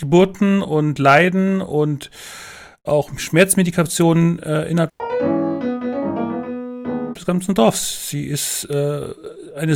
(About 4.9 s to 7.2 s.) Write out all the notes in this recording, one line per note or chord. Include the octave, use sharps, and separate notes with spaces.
A#4
B4
G#1 G#2 E3 C#4
B3
B3
C#4
G#1 G2 E3 D#4
A#3
B3
B3
E1 D#2 D#3 B3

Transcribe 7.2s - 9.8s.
des ganzen Dorfs. Sie ist äh, eine